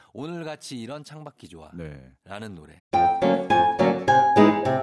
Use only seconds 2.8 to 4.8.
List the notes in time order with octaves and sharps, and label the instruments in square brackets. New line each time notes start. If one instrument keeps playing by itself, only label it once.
[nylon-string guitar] F2 G5
D3 F#3 A#3 C#4
F2 G#5
D3 F#3 A#3 C#4
C3 G#5
E3 G#3 B3 D#4
C3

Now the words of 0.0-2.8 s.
오늘 같이 이런 창밖이 좋아. 네. 라는 노래.